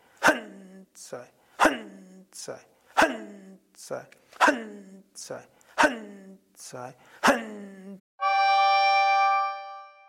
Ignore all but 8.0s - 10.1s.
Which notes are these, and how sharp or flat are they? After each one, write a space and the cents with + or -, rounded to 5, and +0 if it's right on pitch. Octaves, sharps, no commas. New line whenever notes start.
D5 +0 G5 +5 D6 +0